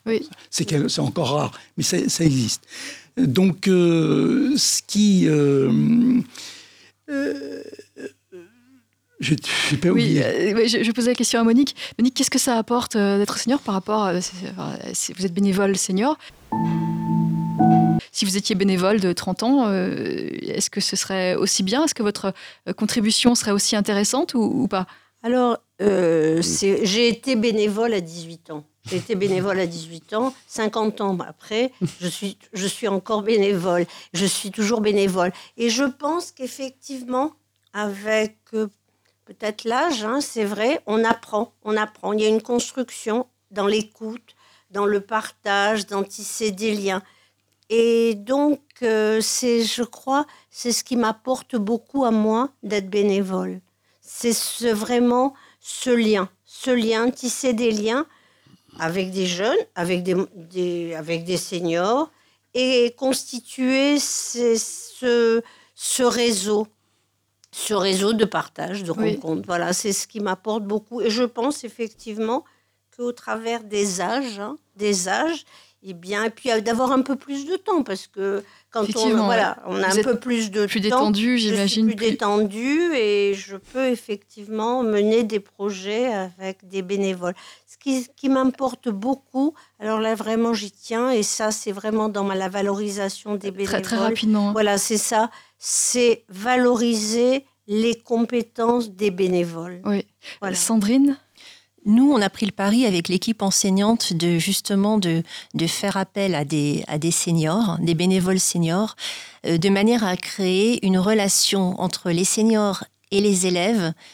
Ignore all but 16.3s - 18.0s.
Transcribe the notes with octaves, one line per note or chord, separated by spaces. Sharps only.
A2 E3 A5
A2 E3
A2 E3 F#5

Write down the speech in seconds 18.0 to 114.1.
Si vous étiez bénévole de 30 ans, est-ce que ce serait aussi bien? Est-ce que votre contribution serait aussi intéressante ou pas? Alors, euh, j'ai été bénévole à 18 ans. J'ai été bénévole à 18 ans. 50 ans après, je suis, je suis encore bénévole. Je suis toujours bénévole. Et je pense qu'effectivement, avec euh, peut-être l'âge, hein, c'est vrai, on apprend, on apprend. Il y a une construction dans l'écoute, dans le partage, dans tisser des liens. Et donc, euh, c'est, je crois, c'est ce qui m'apporte beaucoup à moi d'être bénévole. C'est ce, vraiment ce lien, ce lien, tisser des liens avec des jeunes, avec des, avec des seniors, et constituer ce réseau, ce réseau de partage, de rencontres. Voilà, c'est ce qui m'apporte beaucoup. Et je pense effectivement qu'au travers des âges, hein, des âges, eh bien, et puis euh, d'avoir un peu plus de temps, parce que quand on, voilà, on a un peu plus de plus temps, détendu, j'imagine. Plus, plus détendu et je peux effectivement mener des projets avec des bénévoles. Ce qui, qui m'importe beaucoup, alors là vraiment j'y tiens et ça c'est vraiment dans la valorisation des bénévoles. Très très rapidement. Voilà, c'est ça, c'est valoriser les compétences des bénévoles. Oui. Sandrine nous, on a pris le pari avec l'équipe enseignante de justement de, faire appel à des, seniors, des bénévoles seniors, euh, de manière à créer une relation entre les seniors et les élèves